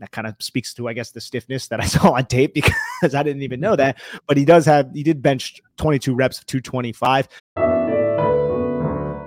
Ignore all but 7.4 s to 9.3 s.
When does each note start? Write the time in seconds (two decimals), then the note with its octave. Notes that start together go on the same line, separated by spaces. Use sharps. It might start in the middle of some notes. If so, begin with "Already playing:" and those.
7.56 F#2 E3 B3 D4 F#4 E5
7.87 A2 A3 E4 D5
8.18 D2 D3 A3 B4
8.49 F#2 D3 B3 F#4
8.80 D2 D3 F#3 D4 F#4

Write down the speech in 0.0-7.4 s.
That kind of speaks to, I guess, the stiffness that I saw on tape because I didn't even know that. But he does have, he did bench 22 reps of 225.